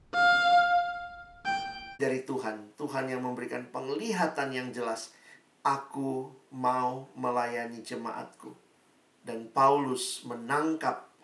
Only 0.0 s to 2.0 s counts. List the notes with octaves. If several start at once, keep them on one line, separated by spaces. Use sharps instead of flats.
F5
G5